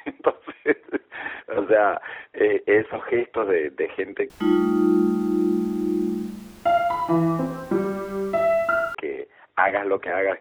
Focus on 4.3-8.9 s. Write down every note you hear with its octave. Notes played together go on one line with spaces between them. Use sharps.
G3 A3 D#4 F4
F5
B5
E3
C4
G3
E5
F6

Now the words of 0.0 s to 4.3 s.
Entonces, o sea, eh, esos gestos de gente